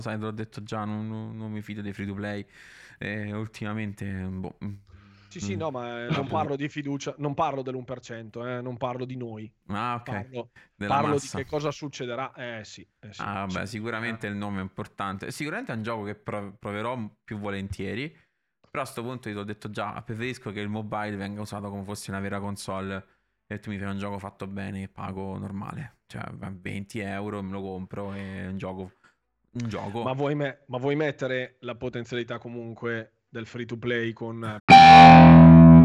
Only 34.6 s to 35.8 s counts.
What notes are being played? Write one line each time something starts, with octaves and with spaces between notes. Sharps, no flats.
E2 G5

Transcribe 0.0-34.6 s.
sai, te l'ho detto già, non, non, mi fido dei free to play. Eh, ultimamente, boh. Sì, sì, no, ma non parlo di fiducia, non parlo dell'1%, eh, non parlo di noi. Ah, ok. Parlo, parlo di che cosa succederà. Eh sì. Eh, sì ah, vabbè, sicuramente eh. il nome è importante. Sicuramente è un gioco che proverò più volentieri. Però a questo punto ti ho detto già, preferisco che il mobile venga usato come fosse una vera console e tu mi fai un gioco fatto bene e pago normale. Cioè, 20 euro me lo compro e un gioco un gioco. Ma vuoi, me- ma vuoi mettere la potenzialità comunque del free to play con